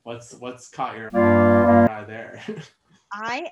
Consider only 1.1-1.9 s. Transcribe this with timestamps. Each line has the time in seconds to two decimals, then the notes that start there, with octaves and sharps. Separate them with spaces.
1.13 G2 G3 A#3 F4
1.62 G2 G3 A#3 F4